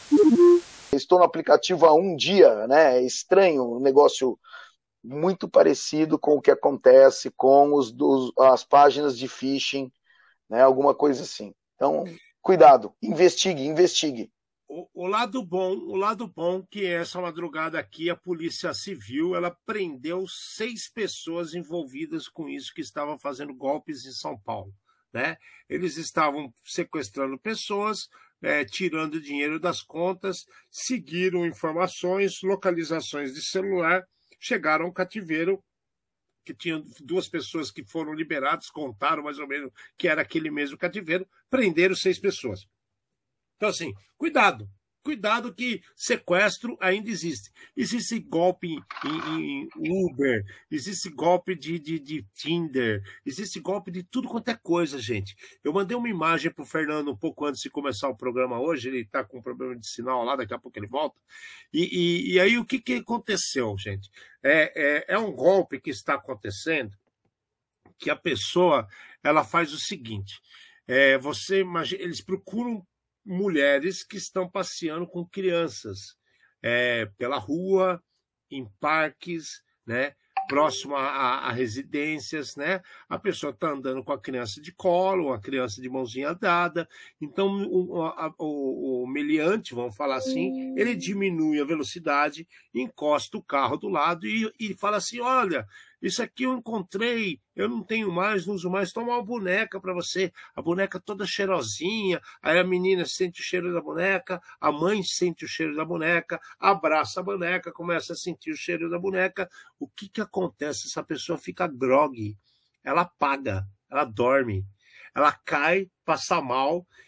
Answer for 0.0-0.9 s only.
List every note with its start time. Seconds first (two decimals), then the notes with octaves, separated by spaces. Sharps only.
0.12 D4
0.18 G#4
0.24 D#4
0.31 A#3
0.37 F4